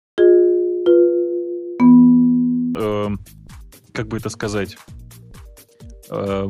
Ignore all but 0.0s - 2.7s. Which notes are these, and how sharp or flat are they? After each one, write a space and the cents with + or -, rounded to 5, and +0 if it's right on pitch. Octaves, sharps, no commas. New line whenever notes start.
F4 +30 G#4 +0 D#5 +0
F4 +0 B4 +0
E3 +10 B3 +0